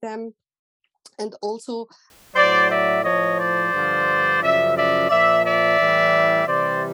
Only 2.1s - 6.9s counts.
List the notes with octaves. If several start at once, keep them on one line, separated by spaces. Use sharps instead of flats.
A2 F#3 C5 D5
D5 E5
A2 F3 C#5 D#5
C5 D5
G2 D3 F3
F#2 C#3 F3 D5 E5
D5 E5
A#2 F3 D5 E5
D5 E5
A2 E3 G3
C3 E3 G3 C5 D5